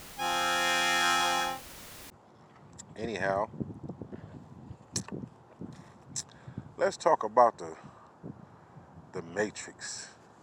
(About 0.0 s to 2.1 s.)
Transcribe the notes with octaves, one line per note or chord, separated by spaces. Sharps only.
F3 C4 G#5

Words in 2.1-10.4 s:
Anyhow, let's talk about the the matrix